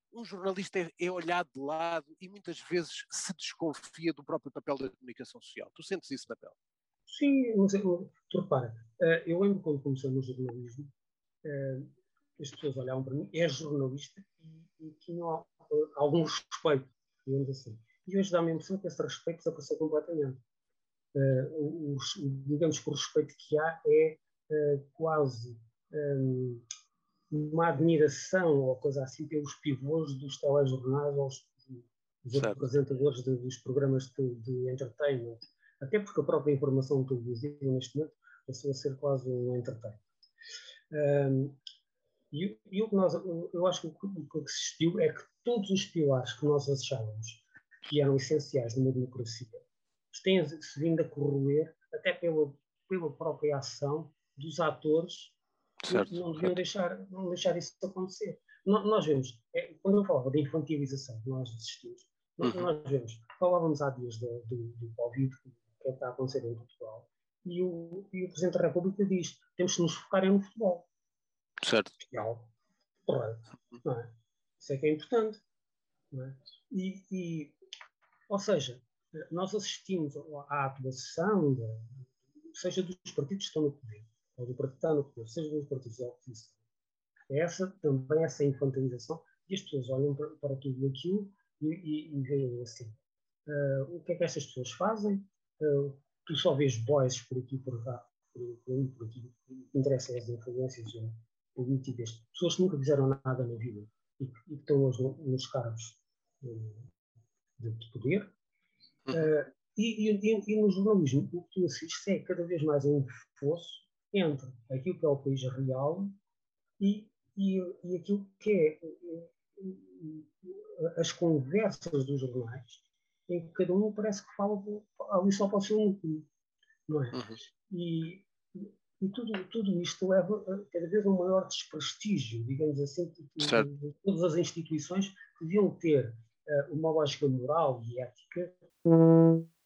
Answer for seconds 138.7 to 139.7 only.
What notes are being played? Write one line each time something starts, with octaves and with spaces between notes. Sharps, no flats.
E3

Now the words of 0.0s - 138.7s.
um jornalista é, é, olhado de lado e muitas vezes se desconfia do próprio papel da comunicação social. Tu sentes isso na pele? Sim, mas tu repara, eh, eu lembro quando comecei no jornalismo, eh, as pessoas olhavam para mim, é jornalista e, e tinham algum respeito digamos assim. E hoje dá-me a impressão que esse respeito desapareceu completamente. Uh, digamos que o respeito que há é quase um, uma admiração ou coisa assim pelos pivôs dos telejornais ou dos apresentadores de, dos programas de, de, entertainment. Até porque a própria informação televisiva neste momento passou a ser quase um entertainment. Um, e, e, o que nós, eu acho que o que existiu é que todos os pilares que nós achávamos que eram essenciais numa democracia têm-se vindo a corroer até pela, pela própria ação dos atores certo, que não deviam deixar, não deixar isso acontecer. nós vemos, é, quando eu falava da infantilização que nós assistimos, uhum. nós vemos, falávamos há dias do, do, do Covid, que é que está a acontecer em Portugal, e o, e o Presidente da República diz: temos que nos focar no futebol. Certo. Especial. Correto. Não é? Isso é que é importante. Não é? E, e, ou seja, nós assistimos à atuação, seja dos partidos que estão no poder, ou do partido que está no poder, seja partidos da oposição. É essa também essa infantilização, e as pessoas olham para, para tudo aquilo e, e, e veem assim. Uh, o que é que estas pessoas fazem? Uh, tu só vês boys por aqui por cá, por, por, por aqui. O que interessa é as influências políticas, pessoas que nunca fizeram nada na vida e que, que estão hoje nos cargos de, de poder. Uh, e, e, e, no jornalismo, o que tu assistes é cada vez mais um fosso entre aquilo que é o país real e, e, e aquilo que é as conversas dos jornais, em que cada um parece que fala ali só para o seu núcleo, não é? Uhum. E, e tudo, tudo isto leva a, cada vez um maior desprestígio, digamos assim, de, todas as instituições deviam ter uh, uma lógica moral e ética